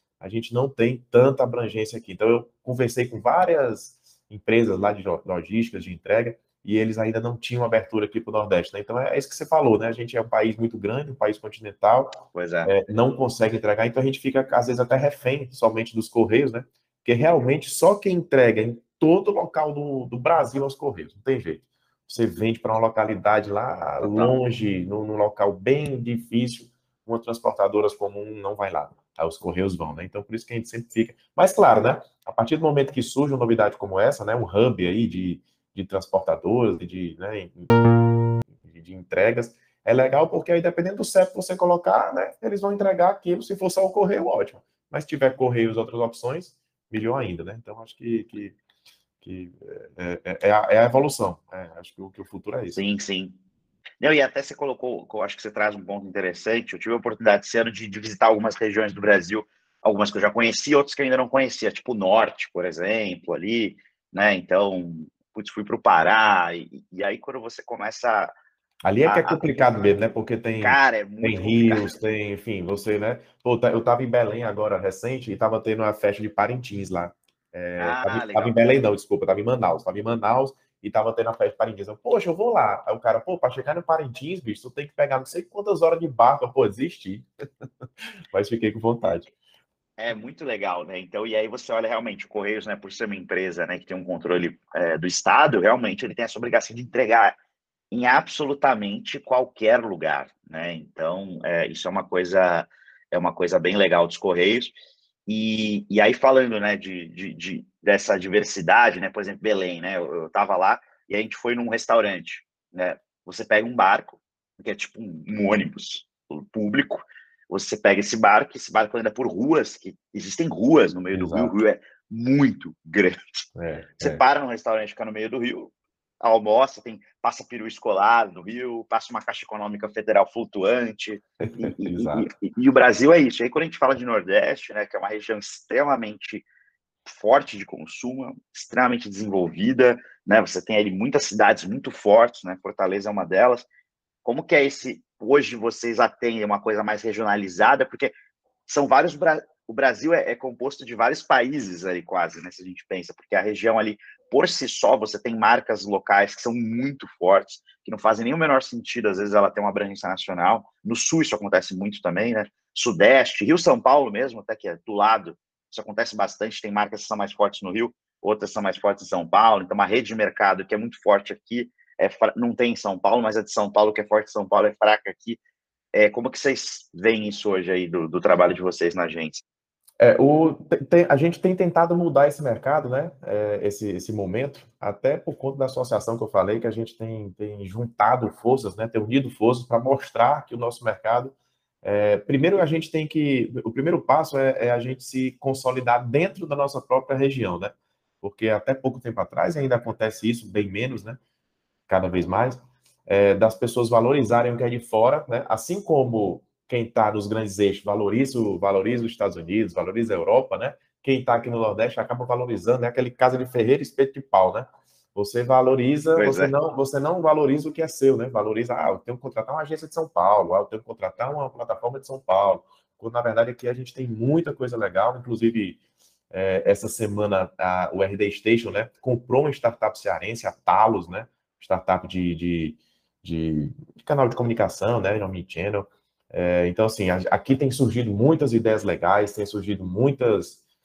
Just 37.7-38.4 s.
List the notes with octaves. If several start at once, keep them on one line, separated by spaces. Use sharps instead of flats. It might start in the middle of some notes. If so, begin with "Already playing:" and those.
Already playing: A#2 A#4
A#2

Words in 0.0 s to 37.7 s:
a gente não tem tanta abrangência aqui. Então, eu conversei com várias empresas lá de logísticas, de entrega, e eles ainda não tinham abertura aqui para o Nordeste. Né? Então, é isso que você falou, né? A gente é um país muito grande, um país continental, é. é não consegue entregar, então a gente fica, às vezes, até refém somente dos Correios, né? Porque realmente só quem entrega em todo local do, do Brasil aos Correios, não tem jeito. Você vende para uma localidade lá longe, num, num, local bem difícil, uma transportadora comum não vai lá. Aí os Correios vão, né? Então, por isso que a gente sempre fica. Mas, claro, né? A partir do momento que surge uma novidade como essa, né? Um hub aí de, de transportadoras e de, né,